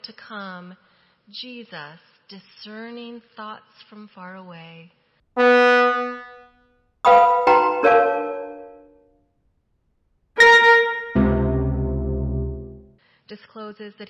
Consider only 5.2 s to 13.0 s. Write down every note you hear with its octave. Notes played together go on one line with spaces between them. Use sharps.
B3
B4 F5 G5 B5 D#6
D#4 F#4 B4 G5 A#5 C6
D4 A#4 C#5 F5 A5 D6
A#4 A#6
C#2 C3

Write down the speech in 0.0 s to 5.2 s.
to come, Jesus, discerning thoughts from far away,